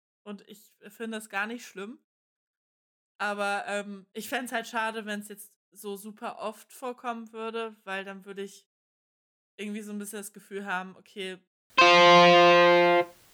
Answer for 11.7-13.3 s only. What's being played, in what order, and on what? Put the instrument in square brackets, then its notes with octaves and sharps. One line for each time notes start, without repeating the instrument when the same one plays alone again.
[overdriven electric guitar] F4 C5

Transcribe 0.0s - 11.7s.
Und ich finde das gar nicht schlimm. Aber ähm, ich fände es halt schade, wenn es jetzt so super oft vorkommen würde, weil dann würde ich irgendwie so ein bisschen das Gefühl haben, okay,